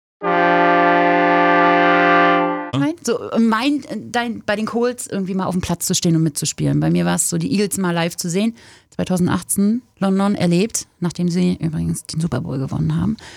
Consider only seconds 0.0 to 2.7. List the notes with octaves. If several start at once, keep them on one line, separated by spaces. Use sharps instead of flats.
F3 D4 G4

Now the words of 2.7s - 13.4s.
ich mein? So mein, dein, bei den Colts irgendwie mal auf dem Platz zu stehen und mitzuspielen. Bei mir war es so, die Eagles mal live zu sehen. 2018 London erlebt, nachdem sie übrigens den Super Bowl gewonnen haben.